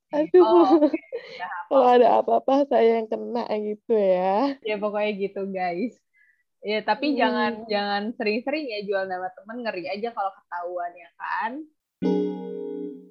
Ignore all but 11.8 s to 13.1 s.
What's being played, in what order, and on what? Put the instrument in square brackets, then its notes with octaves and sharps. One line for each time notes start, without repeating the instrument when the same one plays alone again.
[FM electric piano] F#3 C4 D4 G#4 A#4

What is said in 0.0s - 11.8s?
Aduh. Oh, oke. Udah Kalau ada apa-apa saya yang kena gitu ya. ya pokoknya gitu guys Ya, tapi Hmm. jangan jangan sering-sering ya jual nama temen ngeri aja kalau ketahuan ya kan.